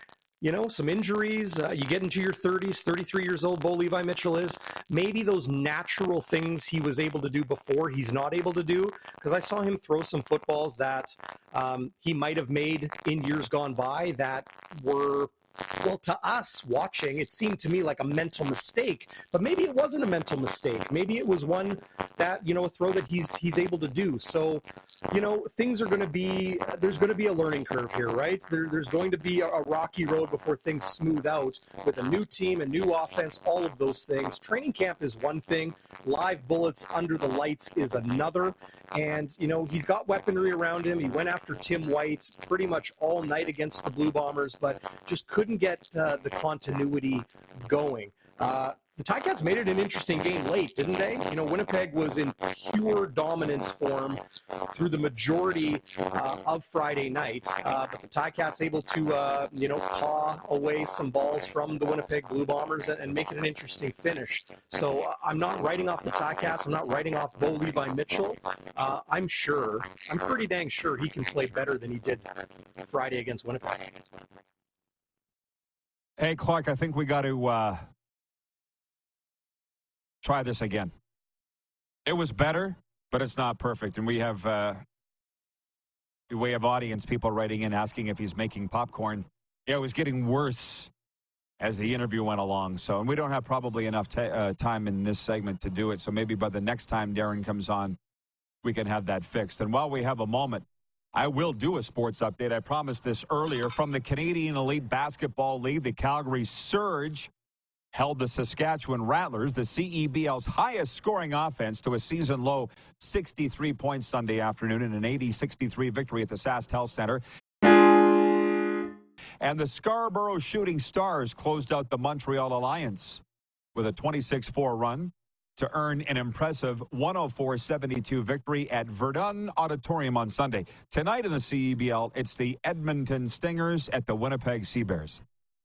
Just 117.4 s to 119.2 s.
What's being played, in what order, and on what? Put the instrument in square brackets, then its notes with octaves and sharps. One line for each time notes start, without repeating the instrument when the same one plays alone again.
[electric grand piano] G#3 D4 F4 G#4